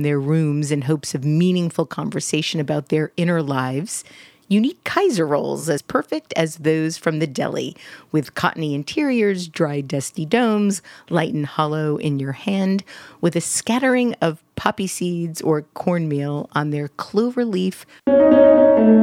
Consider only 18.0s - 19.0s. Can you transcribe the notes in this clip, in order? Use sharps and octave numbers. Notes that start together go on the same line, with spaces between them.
C#4
D#4
C#4
D#4
C#4
A3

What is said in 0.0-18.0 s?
their rooms in hopes of meaningful conversation about their inner lives, you need Kaiser rolls as perfect as those from the deli, with cottony interiors, dry, dusty domes, light and hollow in your hand, with a scattering of poppy seeds or cornmeal on their clover leaf